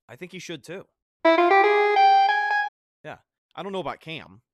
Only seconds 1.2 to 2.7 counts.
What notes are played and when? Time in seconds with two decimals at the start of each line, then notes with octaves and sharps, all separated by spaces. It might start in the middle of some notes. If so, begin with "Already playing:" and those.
1.25 E4
1.38 F4
1.50 G4
1.63 G#4
1.96 G5
2.29 G#5
2.50 G#5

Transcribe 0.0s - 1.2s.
I think he should too.